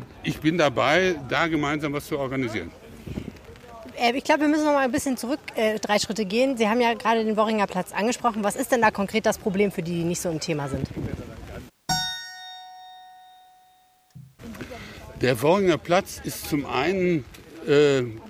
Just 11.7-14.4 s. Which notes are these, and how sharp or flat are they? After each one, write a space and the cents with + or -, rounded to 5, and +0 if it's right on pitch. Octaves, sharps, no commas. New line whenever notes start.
F#5 +0 A#5 -15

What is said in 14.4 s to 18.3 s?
Der Worringer Platz ist zum einen äh,